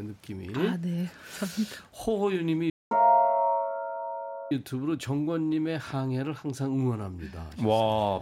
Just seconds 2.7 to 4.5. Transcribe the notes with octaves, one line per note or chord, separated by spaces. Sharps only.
A#4 C#5 E5 F5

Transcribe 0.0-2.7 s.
느낌이. 아 네. 호호유님이